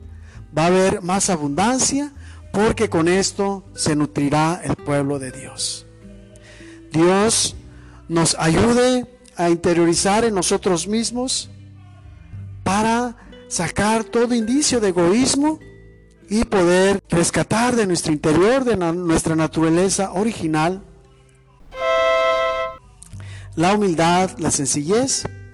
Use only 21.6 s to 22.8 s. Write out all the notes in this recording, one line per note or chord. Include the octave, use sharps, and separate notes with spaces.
C5 E5